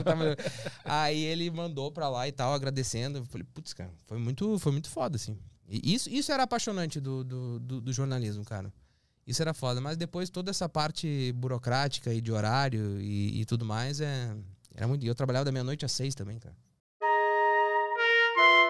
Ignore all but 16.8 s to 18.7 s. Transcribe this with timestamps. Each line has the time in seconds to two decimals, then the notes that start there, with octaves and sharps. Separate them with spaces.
17.02 G#4 D#5 A#5
17.97 A#4
18.37 F4 B4 E5 C6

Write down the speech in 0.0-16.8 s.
tava- Aí ele mandou pra lá e tal, agradecendo. Eu falei, putz, cara, foi muito, foi muito foda, assim. E isso, isso era apaixonante do, do, do, do jornalismo, cara. Isso era foda. Mas depois toda essa parte burocrática e de horário e, e tudo mais, é, era muito. e Eu trabalhava da meia-noite às seis também, cara.